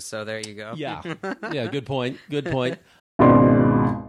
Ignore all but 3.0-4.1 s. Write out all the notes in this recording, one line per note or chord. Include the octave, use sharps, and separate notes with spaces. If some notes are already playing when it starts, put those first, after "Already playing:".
G#1 C#2 B2 G#3 D5 C6